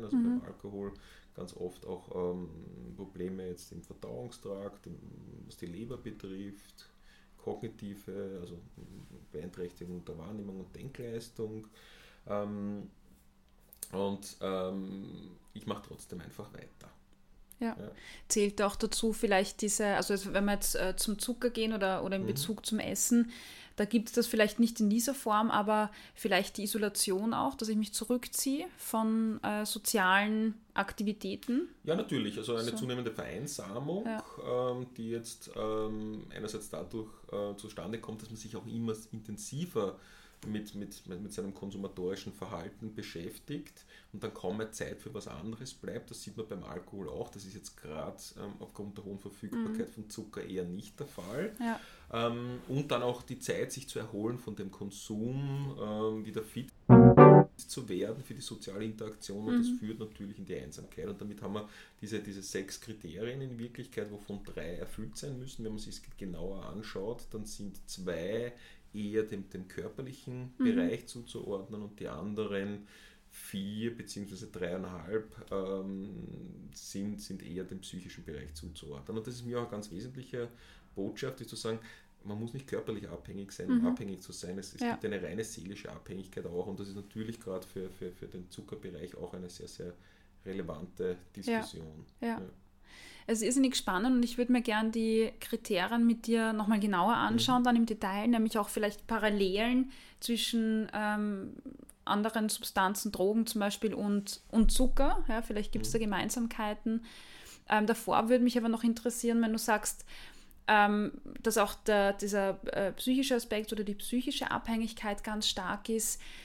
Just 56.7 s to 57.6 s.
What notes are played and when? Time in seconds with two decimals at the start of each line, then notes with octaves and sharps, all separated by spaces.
56.89 C2 B2 F#3 A#3
57.17 D3 F#3 B3 D4 G4